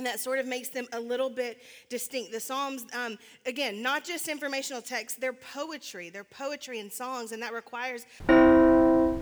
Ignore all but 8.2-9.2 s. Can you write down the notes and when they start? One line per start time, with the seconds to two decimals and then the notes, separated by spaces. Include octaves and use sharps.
8.29 C4 E4 C5 E5 A#6